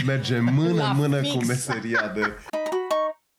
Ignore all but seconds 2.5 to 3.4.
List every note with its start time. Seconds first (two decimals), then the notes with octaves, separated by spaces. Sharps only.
2.53 D#4 B5
2.66 A#5
2.72 F#4 B5
2.91 D#4 C#6